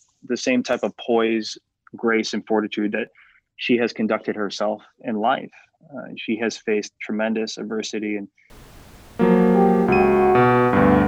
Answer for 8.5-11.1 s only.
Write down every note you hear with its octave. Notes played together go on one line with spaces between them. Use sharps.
F3 F#3 A#3
G4
C#2 F#4 D#7
B2
D2 G2 B3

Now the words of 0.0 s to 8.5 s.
the same type of poise, grace, and fortitude that she has conducted herself in life. Uh, she has faced tremendous adversity and